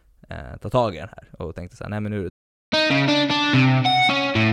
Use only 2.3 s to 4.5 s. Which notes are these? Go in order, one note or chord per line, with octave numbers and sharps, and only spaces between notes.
D#4
C#3
D4
D4
C3
F#5
C#4
A2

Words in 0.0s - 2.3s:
eh, ta tag i den här och tänkte så här, nej men nu är det